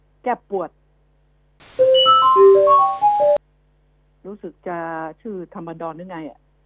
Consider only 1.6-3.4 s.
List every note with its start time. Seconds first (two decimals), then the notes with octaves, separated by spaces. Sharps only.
1.79 C5
1.94 F#7
2.06 E6
2.22 C6
2.36 G4
2.55 D5
2.67 C#6
2.79 G5
3.01 G#5
3.20 D5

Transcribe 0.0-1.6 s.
แก้ปวด